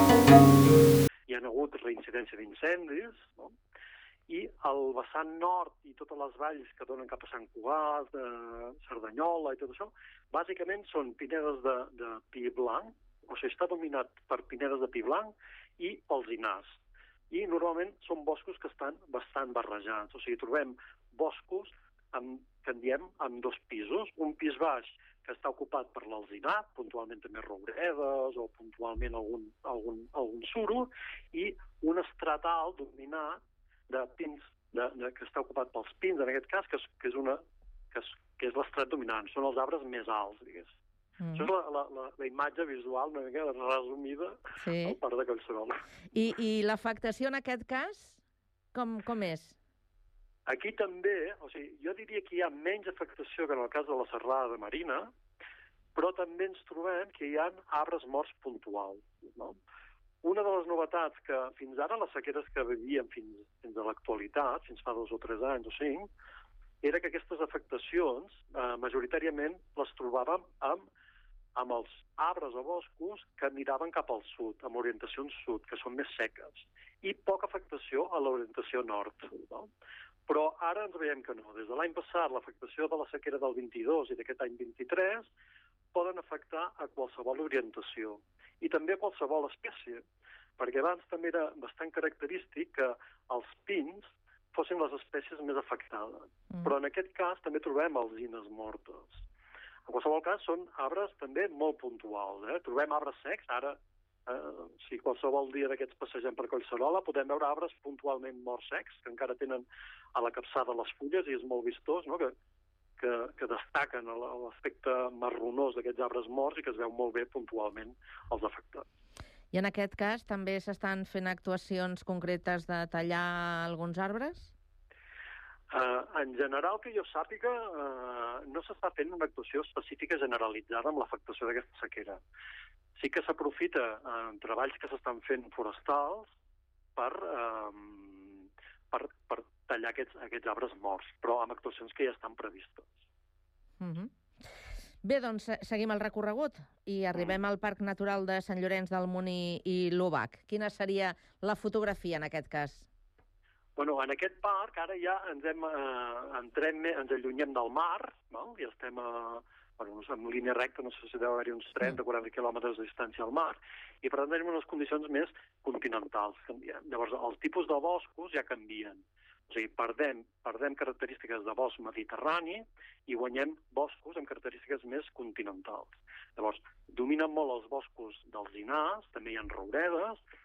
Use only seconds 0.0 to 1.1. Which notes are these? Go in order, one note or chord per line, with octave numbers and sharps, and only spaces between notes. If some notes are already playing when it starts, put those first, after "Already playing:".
Already playing: G2 C#4 D#4
B3
G2 C#3 C#4
D#3